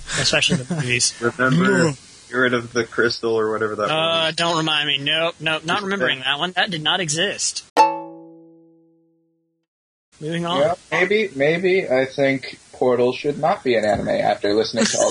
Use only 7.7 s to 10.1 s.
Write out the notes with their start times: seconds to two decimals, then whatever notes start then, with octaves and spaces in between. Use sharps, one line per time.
7.77 E3 C#5 A5